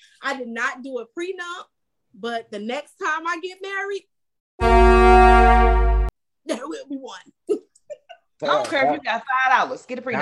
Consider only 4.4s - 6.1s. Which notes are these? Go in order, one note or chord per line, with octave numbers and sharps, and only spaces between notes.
G#1 A#3 F#4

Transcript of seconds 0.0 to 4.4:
I did not do a prenup. But the next time I get married,